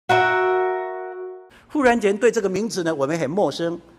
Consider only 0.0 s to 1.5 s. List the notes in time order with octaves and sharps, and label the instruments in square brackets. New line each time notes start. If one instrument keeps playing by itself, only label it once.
[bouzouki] F#4 A#4 D#5 E5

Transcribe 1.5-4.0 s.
忽然间对这个名字呢，我们很陌生，